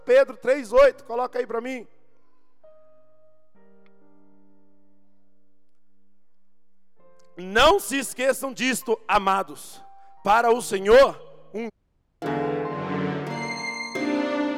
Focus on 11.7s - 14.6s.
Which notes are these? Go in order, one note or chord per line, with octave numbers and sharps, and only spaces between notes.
E2 D3 E3 G#3 F5
F#2 D3 C6
A#3 D4 C7
C3 A#3 D4 D#4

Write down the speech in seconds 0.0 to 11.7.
Pedro 3:8, coloca aí para mim. Não se esqueçam disto, amados. Para o Senhor, um